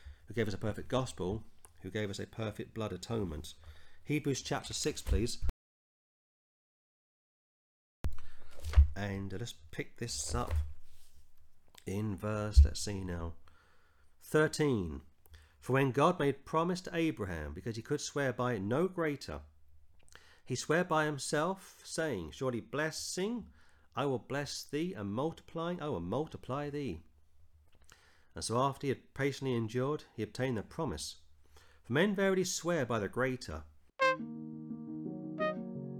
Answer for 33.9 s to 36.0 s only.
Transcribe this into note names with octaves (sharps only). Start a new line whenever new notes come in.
D#3 C5
A#3
D#3
D#3
A#3
D#3
F#3
D#3
F#3 D#5
A#3
C#3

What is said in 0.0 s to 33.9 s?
who gave us a perfect gospel, who gave us a perfect blood atonement. Hebrews chapter 6, please. And uh, let's pick this up in verse, let's see now, 13. For when God made promise to Abraham, because he could swear by no greater, he sware by himself, saying, Surely blessing I will bless thee, and multiplying I will multiply thee. And so after he had patiently endured, he obtained the promise. For men verily swear by the greater,